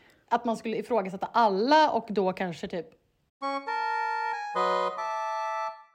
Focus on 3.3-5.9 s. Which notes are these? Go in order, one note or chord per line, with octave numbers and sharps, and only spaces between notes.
C#4 C#6
A#4 A5
G#5
F#3 B4 D#5 C6
E5 A5 D6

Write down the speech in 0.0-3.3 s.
att man skulle ifrågasätta alla och då kanske typ